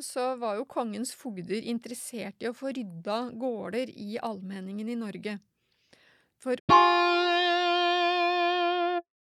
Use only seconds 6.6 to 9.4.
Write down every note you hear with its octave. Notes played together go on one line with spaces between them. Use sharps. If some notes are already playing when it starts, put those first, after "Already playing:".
F4 G4 G#5 C6